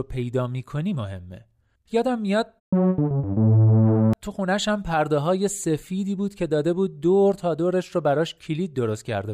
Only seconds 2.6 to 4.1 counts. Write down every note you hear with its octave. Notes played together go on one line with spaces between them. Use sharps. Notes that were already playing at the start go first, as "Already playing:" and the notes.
F#3
D3
C#3
G2
A2